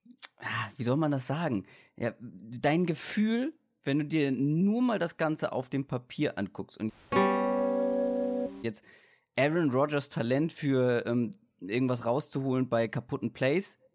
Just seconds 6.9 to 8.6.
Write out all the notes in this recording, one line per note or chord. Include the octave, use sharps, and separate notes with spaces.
G3 B3 C#4 C#5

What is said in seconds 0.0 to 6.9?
ah, wie soll man das sagen? Ja, dein Gefühl wenn du dir nur mal das Ganze auf dem Papier anguckst und